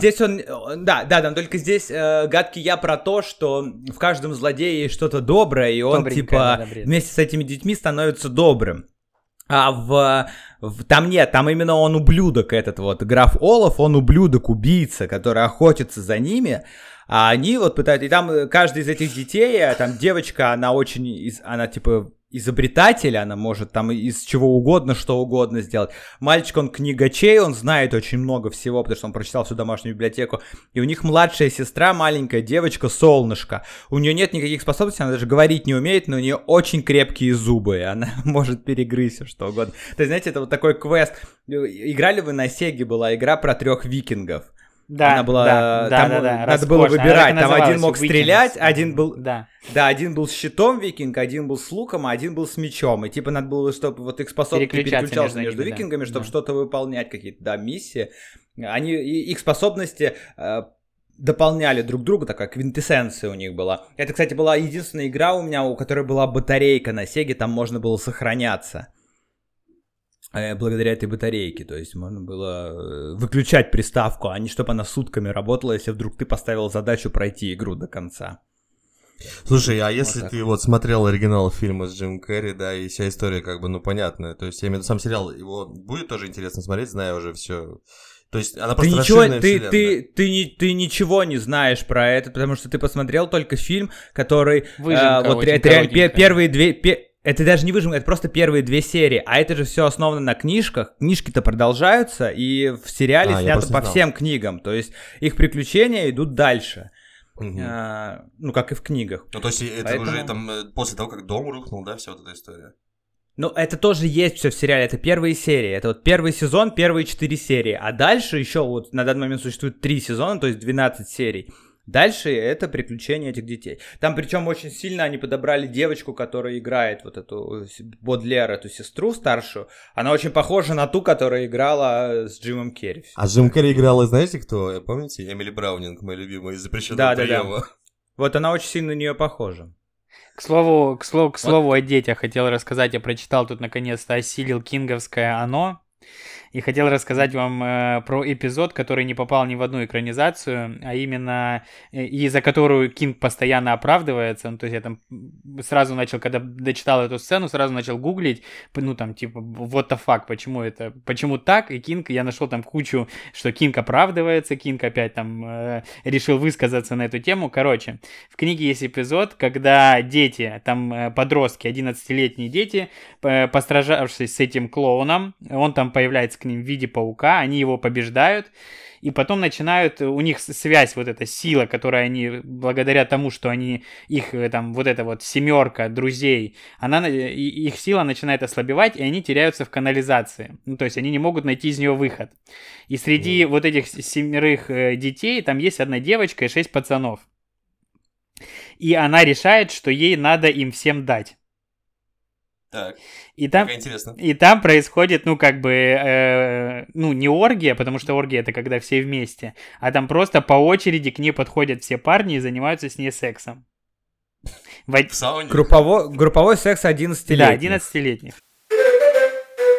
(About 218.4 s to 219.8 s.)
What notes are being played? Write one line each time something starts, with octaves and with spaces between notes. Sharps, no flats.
A4
C5
B4
D5
C5
B4